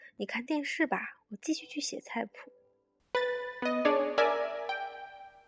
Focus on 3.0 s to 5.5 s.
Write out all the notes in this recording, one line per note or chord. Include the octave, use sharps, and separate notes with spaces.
B4 A6
B3 D#5
D4 G#4 C#5 D5
A#4 D5 E5 G#5
G5